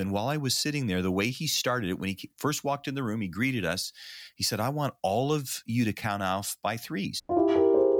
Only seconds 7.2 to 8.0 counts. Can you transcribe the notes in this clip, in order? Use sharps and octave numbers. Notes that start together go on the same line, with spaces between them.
F4
E4 G4
G4 A#4
G#4 C5